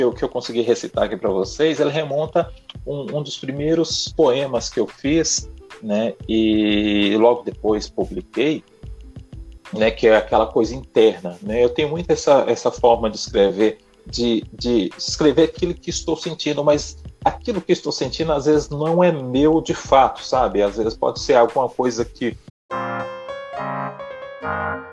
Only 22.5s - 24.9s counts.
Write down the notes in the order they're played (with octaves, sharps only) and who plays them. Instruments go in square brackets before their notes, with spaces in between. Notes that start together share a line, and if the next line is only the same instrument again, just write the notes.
[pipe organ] A#2 G3 C4 F4 [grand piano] C5
[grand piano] C5
C#5
F5
[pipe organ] C#3 G3 C4 [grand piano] D#5
[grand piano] C#5
C5
C#5
[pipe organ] F2 D#3 G#3 [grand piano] A#4
[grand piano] C5
A#4